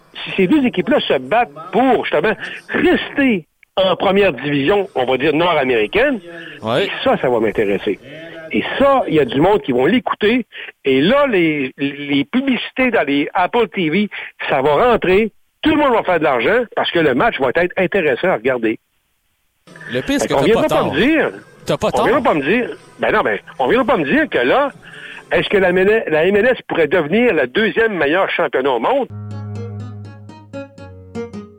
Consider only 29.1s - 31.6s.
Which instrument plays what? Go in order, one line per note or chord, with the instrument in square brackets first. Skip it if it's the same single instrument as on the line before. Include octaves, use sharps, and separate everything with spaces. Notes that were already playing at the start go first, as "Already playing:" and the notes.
Already playing: [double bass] G#2
[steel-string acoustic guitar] C#4
A#3
B3
C#4
D#4
C#4
[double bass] F#2 [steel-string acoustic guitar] C#4
[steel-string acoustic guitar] A#3
G#3